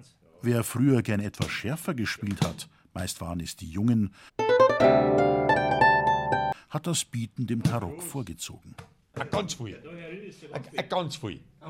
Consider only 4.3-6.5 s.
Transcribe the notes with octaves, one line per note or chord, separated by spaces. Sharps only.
A4
B4
C5
D5
D2 C3 G3 E5
F5
A5
G5
G5
A5
A5
G5